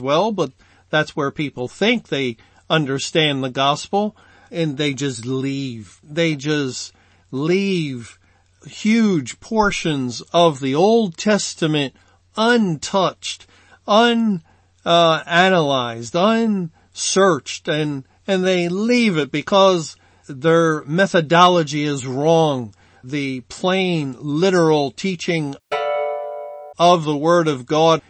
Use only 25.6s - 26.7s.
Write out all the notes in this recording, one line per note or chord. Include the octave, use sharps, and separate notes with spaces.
A4 B4 D5 F5 F#5 B5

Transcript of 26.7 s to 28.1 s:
of the Word of God